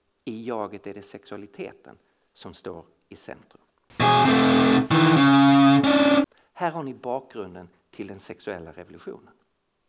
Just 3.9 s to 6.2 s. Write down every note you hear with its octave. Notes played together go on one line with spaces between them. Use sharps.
B2 G#4
C3 A3
D#3 E3
C#3
C#4 D4